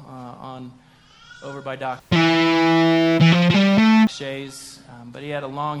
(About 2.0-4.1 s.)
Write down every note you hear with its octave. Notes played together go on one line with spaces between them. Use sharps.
F3
E3
E3
F3
F3
G3
A3